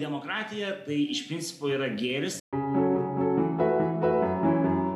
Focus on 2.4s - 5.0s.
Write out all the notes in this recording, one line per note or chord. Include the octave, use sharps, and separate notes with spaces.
C#3
F#3 C#4 A4
C#3
F#3 C#4 A4
E3
A3 F#4 B4 E5
E3
A3 F#4 B4 E5
F#2
E3 C#4 E4
F#2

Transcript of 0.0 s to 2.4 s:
demokratija tai iš principo yra gėris